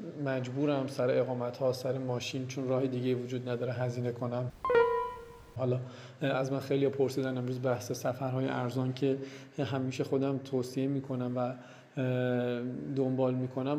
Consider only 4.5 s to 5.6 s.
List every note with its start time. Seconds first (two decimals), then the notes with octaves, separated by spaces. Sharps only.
4.65 C6
4.70 B4
4.75 A#4
4.80 B5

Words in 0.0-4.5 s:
مجبورم سر اقامت ها سر ماشین چون راه دیگه وجود نداره هزینه کنم.